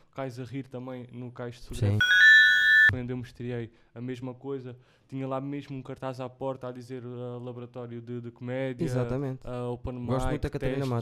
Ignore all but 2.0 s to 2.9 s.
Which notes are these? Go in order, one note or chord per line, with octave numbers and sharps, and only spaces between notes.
F#6
G#6
A6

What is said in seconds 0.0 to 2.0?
O Cais a rir também, no Cais de Sim.